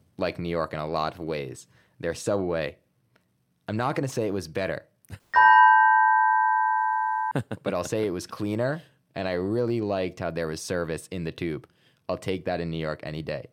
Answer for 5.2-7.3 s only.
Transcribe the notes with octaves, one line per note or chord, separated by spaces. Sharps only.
A5 B5 G6 A#6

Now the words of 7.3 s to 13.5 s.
but I'll say it was cleaner, and I really liked how there was service in the tube. I'll take that in New York any day.